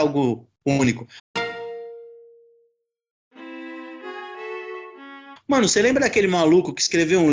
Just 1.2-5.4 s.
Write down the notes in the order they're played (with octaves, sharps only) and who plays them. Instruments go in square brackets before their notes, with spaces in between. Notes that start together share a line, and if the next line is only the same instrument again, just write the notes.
[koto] A#4 F5
[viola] C4 E4
[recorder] F#4 [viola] G#4 G#5
[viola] A4 E5
C#4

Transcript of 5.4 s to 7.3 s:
Mano, você lembra daquele maluco que escreveu um